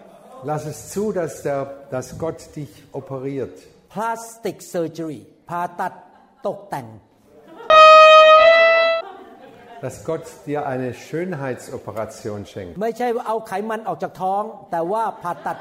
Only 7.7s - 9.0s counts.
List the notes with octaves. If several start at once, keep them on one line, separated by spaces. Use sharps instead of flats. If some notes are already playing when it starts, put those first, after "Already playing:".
Already playing: D#5
E5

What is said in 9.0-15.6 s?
Dass Gott dir eine Schönheitsoperation schenkt.